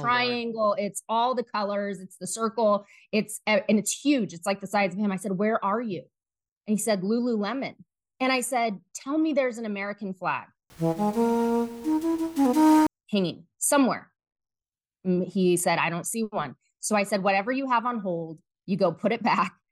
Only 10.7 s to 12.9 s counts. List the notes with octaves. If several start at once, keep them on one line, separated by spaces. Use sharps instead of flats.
E3
G#3
A#3
D#4
E4
E4
C#4
B3
D#4